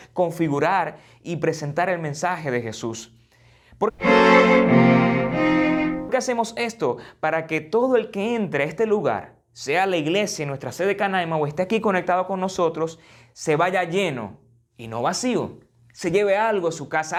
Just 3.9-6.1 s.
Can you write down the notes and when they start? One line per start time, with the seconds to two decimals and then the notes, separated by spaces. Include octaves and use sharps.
4.01 F#3 A#3 C#4 A4 C5
4.65 C3 F3 A#3
5.29 F3 C4 D#4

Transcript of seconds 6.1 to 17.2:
qué hacemos esto? Para que todo el que entre a este lugar sea la iglesia, nuestra sede Canaima, o esté aquí conectado con nosotros, se vaya lleno y no vacío. Se lleve algo a su casa,